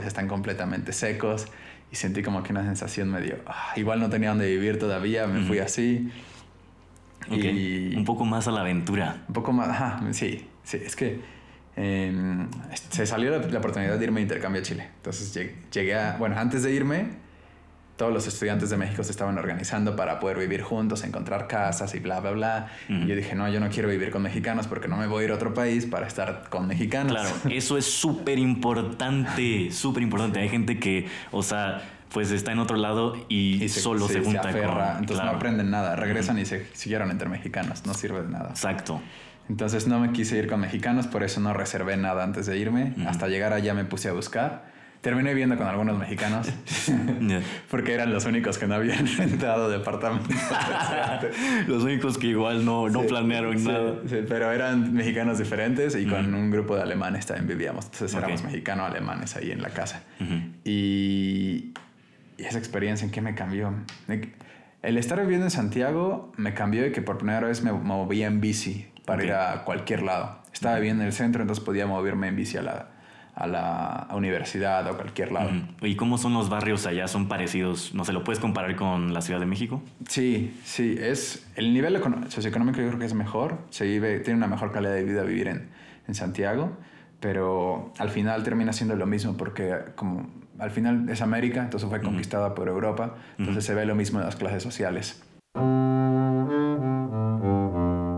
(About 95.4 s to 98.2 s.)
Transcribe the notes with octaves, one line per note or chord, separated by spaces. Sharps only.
C3
D3
C3
A2
G2
F2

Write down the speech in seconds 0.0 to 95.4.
están completamente secos y sentí como que una sensación medio, ah, igual no tenía donde vivir todavía, me fui así. Y un poco más a la aventura. Un poco más, ajá, sí, sí, es que em, se salió la, la, oportunidad de irme a intercambio a Chile. Entonces llegué a, bueno, antes de irme todos los estudiantes de México se estaban organizando para poder vivir juntos, encontrar casas y bla, bla, bla. Y yo dije, no, yo no quiero vivir con mexicanos porque no me voy a ir a otro país para estar con mexicanos. Claro, eso es súper importante, súper importante. Hay gente que, o sea, pues está en otro lado y, solo se, junta aferra, Entonces no aprenden nada, regresan y se siguieron entre mexicanos, no sirve de nada. Exacto. Entonces no me quise ir con mexicanos, por eso no reservé nada antes de irme. Hasta llegar allá me puse a buscar Terminé viviendo con algunos mexicanos porque eran los únicos que no habían rentado departamento. los únicos que igual no, no planearon nada. pero eran mexicanos diferentes y con un grupo de alemanes también vivíamos. Entonces éramos mexicano-alemanes ahí en la casa. y, y, esa experiencia en qué me cambió. El estar viviendo en Santiago me cambió de que por primera vez me movía en bici para ir a cualquier lado. Estaba viviendo en el centro, entonces podía moverme en bici al lado a la universidad o cualquier lado. ¿Y cómo son los barrios allá? ¿Son parecidos? ¿No se lo puedes comparar con la Ciudad de México? Sí, sí. Es, el nivel socioeconómico yo creo que es mejor. Se vive, tiene una mejor calidad de vida vivir en, en Santiago, pero al final termina siendo lo mismo porque como al final es América, entonces fue conquistada por Europa, entonces se ve lo mismo en las clases sociales.